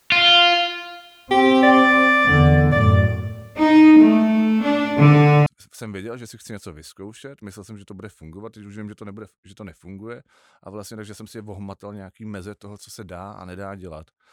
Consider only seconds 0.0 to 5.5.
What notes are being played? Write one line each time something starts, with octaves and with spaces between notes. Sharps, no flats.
F4
C4 G4
D5
E2 D3
F#2 A2 D5
D#4
A3
D4
D3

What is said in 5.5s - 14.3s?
jsem věděl, že si chci něco vyzkoušet, myslel jsem, že to bude fungovat, teď už vím, že to, nebude, že to nefunguje a vlastně takže jsem si vohmatal nějaký meze toho, co se dá a nedá dělat.